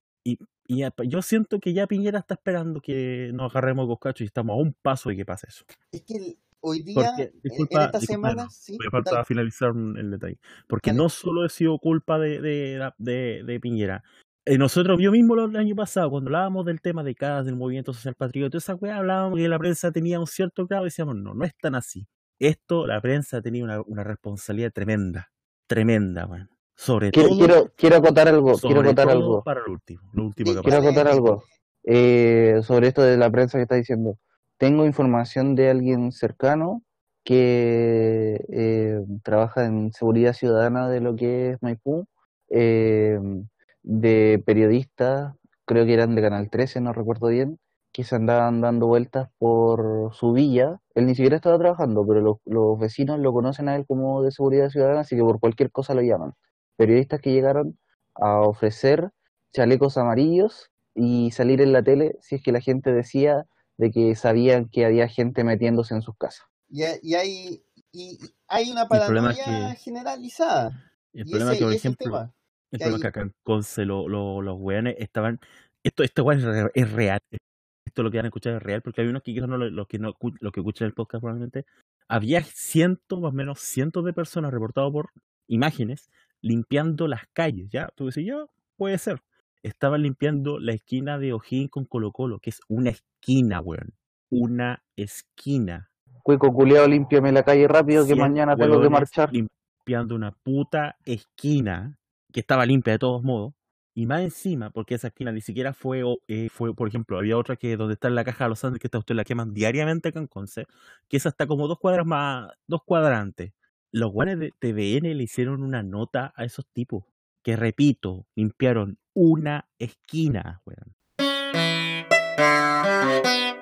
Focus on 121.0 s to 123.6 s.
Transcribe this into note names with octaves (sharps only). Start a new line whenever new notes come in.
C#4
E3
E5
D3
G3
C3
B3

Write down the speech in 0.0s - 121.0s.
y, y yo siento que ya Piñera está esperando que nos agarremos coscacho y estamos a un paso de que pase eso Es que el- hoy día, porque, en- esta disculpa, semana, no, sí, me falta dale. finalizar el detalle. Porque Dale. no solo ha sido culpa de, de, de Piñera. Eh, nosotros, yo mismo el año pasado, cuando hablábamos del tema de CAS, del movimiento social patriota, esa weá, hablábamos que la prensa tenía un cierto grado y decíamos, no, no es tan así. Esto, la prensa tenía una, una responsabilidad tremenda, tremenda, weón. Sobre Quiero, todo, quiero, quiero acotar algo, quiero acotar algo. para lo último, lo último que Quiero acotar algo eh, sobre esto de la prensa que está diciendo. Tengo información de alguien cercano que eh, trabaja en seguridad ciudadana de lo que es Maipú, eh, de periodistas, creo que eran de Canal 13, no recuerdo bien, que se andaban dando vueltas por su villa. Él ni siquiera estaba trabajando, pero los, los vecinos lo conocen a él como de seguridad ciudadana, así que por cualquier cosa lo llaman. Periodistas que llegaron a ofrecer chalecos amarillos y salir en la tele si es que la gente decía de que sabían que había gente metiéndose en sus casas. Y, hay- y hay, y, hay una paranoia es que- generalizada. El Y problema ese, es que, por ejemplo. El problema es que acá en Conce lo- lo- los weones estaban. Esto, esto weón es, re- es real. Esto lo que van a escuchar es real, porque hay unos que quizás no lo- los que no los que escuchan el podcast probablemente. Había cientos, más o menos cientos de personas reportadas por imágenes limpiando las calles. Ya, tú decís, yo, puede ser. Estaban limpiando la esquina de O'Higgins con Colo Colo, que es una esquina, weón. Una esquina. Cuico culeado, límpiame la calle rápido que mañana tengo que marchar. Limpiando una puta esquina que estaba limpia de todos modos. Y más encima, porque esa esquina ni siquiera fue, eh, fue por ejemplo, había otra que donde está la caja de los Andes, que está usted la queman diariamente acá en que esa está como dos cuadras más, dos cuadrantes. Los guanes de TVN le hicieron una nota a esos tipos, que repito, limpiaron una esquina, weón.